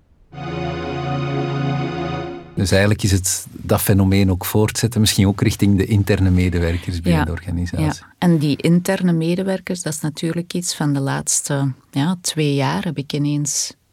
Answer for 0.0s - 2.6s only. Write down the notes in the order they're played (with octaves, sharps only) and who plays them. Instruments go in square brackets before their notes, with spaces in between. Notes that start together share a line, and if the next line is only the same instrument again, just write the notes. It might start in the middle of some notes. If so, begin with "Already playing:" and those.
[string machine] E2 C#3 F4 F#5 D#6